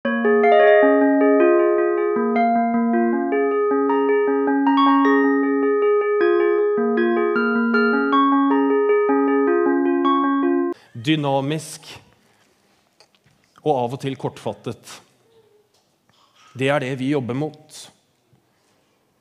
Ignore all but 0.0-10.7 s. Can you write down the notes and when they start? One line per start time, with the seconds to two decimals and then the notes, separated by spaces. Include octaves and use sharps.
0.05 A#3 C#5
0.25 G#4
0.44 G#4 F5
0.52 D#5
0.60 C#5
0.63 G#4 D#5
0.83 C#4
1.01 C#4
1.21 G#4
1.40 F4
1.59 G#4
1.78 F4
1.97 G#4
2.16 A#3
2.36 A#3 F5
2.55 A#3
2.74 A#3
2.93 F4
3.13 C#4
3.32 G#4
3.51 G#4
3.71 C#4
3.89 G#4 A#5
4.09 G#4
4.27 C#4
4.47 C#4
4.67 C#4 A#5
4.77 C#6
4.86 C#4 A#5
5.05 G#4 A#6
5.24 C#4
5.43 G#4
5.63 G#4
5.82 G#4
6.01 G#4
6.21 F4 G#6
6.40 G#4
6.58 G#4
6.78 A#3
6.97 F4 G#6
7.16 G#4
7.35 A#3 F6
7.55 A#3
7.74 G#4 F6
7.93 C#4
8.12 C#4 C#6
8.32 C#4
8.50 G#4 A#5
8.70 G#4
8.89 G#4
9.09 C#4
9.28 G#4
9.47 F4
9.66 C#4
9.85 F4
10.05 C#4 C#6
10.24 C#4
10.43 F4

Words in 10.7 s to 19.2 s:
dynamisk og av og til kortfattet. Det er det vi jobber mot.